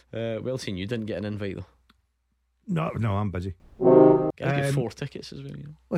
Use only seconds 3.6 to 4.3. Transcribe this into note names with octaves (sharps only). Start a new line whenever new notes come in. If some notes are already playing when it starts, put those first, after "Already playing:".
C3 D#3 F#3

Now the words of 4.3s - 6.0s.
Guys get Um, four tickets as well, you know.